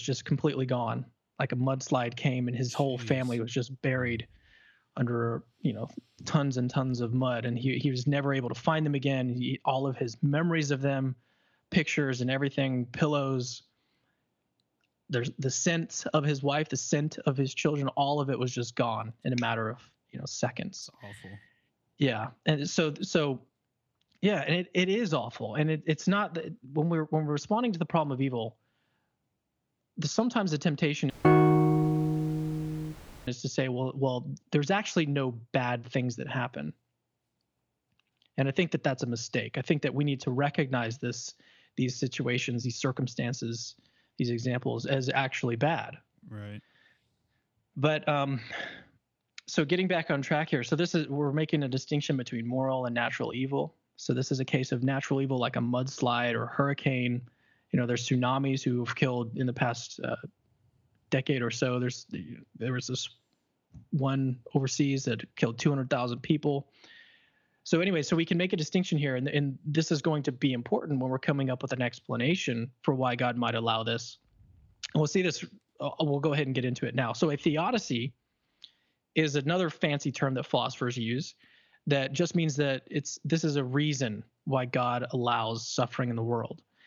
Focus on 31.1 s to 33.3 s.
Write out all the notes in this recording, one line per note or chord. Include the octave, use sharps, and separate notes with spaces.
D#3 F#4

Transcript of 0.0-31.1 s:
just completely gone. Like a mudslide came, and his whole Jeez. family was just buried under you know tons and tons of mud, and he he was never able to find them again. He, all of his memories of them, pictures and everything, pillows. There's the scent of his wife, the scent of his children, all of it was just gone in a matter of you know seconds. Awful. Yeah, and so so yeah, and it, it is awful, and it, it's not that when we're when we're responding to the problem of evil. Sometimes the temptation